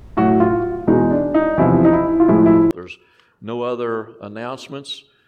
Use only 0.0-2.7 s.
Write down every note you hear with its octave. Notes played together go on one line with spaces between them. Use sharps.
A2 F#3 F#4
F4
E2 B2 G#3 D#4
D4
D#4
E2 C3 F3 E4
D#4
E4
F4
A2 F3 G#3 E4
E4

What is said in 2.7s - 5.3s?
there's no other announcements,